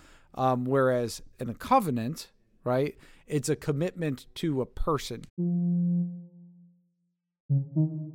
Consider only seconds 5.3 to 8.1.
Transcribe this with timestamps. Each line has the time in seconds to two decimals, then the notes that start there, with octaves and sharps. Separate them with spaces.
5.38 F3
7.49 C#3
7.75 D#3